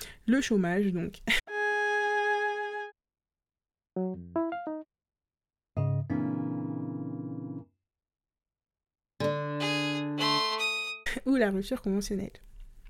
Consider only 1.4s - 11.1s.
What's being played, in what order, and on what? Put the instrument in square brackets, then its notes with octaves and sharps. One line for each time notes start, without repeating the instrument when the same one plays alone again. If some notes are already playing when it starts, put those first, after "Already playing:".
[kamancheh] G#4 G#5
[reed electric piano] F#3
F2
E4
F5
D#4
[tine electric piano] G#2 C#3 [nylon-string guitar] D#5
[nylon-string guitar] A#2 C#3 E3 [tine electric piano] C4 D4
[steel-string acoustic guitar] D3 D4
[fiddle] G#4
A3 C6
D#6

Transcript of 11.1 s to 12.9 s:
ou la rupture conventionnelle.